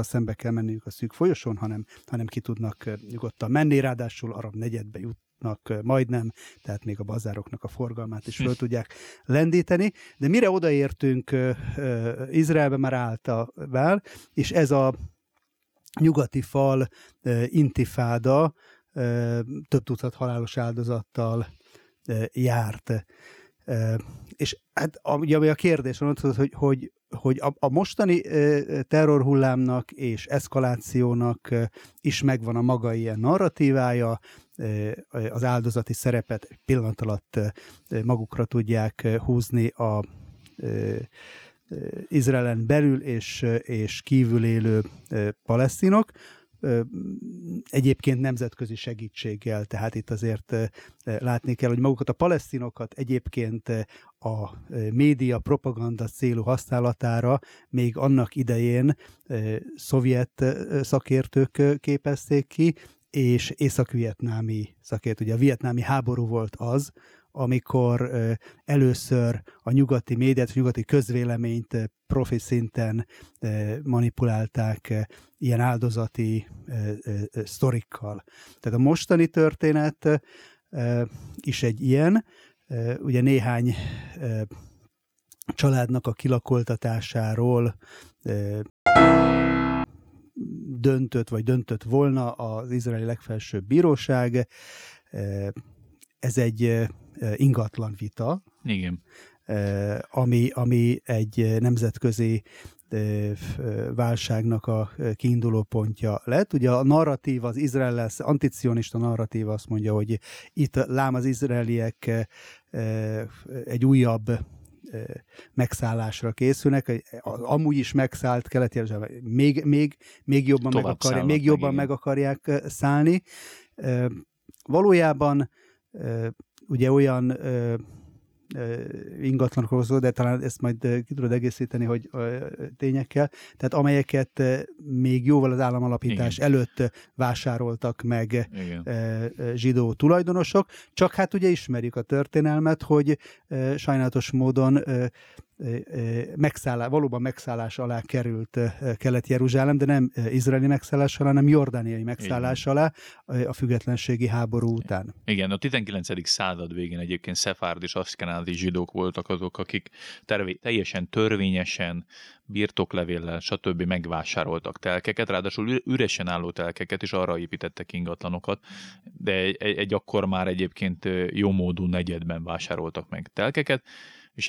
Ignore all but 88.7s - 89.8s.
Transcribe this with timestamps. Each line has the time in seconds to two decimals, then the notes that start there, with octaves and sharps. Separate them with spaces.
88.86 F5
88.95 C2 C3 E3 E5